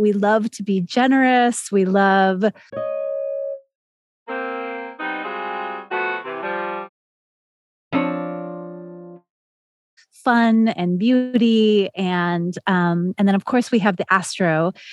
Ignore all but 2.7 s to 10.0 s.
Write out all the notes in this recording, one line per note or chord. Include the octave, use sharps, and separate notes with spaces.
C#5 D#5
A#3 C4
G3 B3 C4 D#4
G3 G#3 C4 F4 F#4 G#4
F3 A3 B3 F#4
C3 E3
F3 G3
F3 C4 D4 C#5